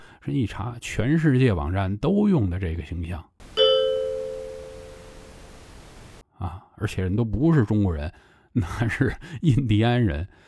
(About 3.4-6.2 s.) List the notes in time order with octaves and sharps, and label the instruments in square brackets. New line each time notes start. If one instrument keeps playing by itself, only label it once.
[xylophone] A4 C5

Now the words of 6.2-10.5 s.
啊，而且人都不是中国人，那是印第安人，